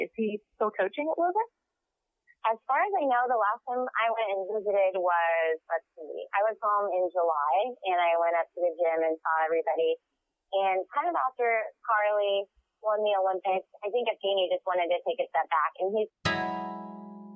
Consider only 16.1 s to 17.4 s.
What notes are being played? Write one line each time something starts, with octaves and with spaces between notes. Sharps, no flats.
F#3 G#3 E4 G#4 A#5 B5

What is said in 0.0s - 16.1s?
Is he still coaching at Logan? As far as I know, the last time I went and visited was, let's see, I was home in July and I went up to the gym and saw everybody. And kind of after Carly won the Olympics, I think Evgeny just wanted to take a step back and he